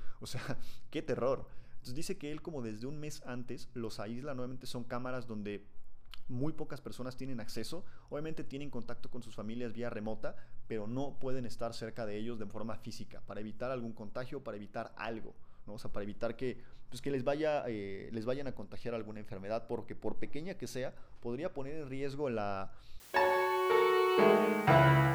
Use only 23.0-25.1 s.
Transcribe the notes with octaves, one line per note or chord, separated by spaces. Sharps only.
F#4 C#5 A5
A4 A#4
D#3 G#3 A3
C#2 E4 B4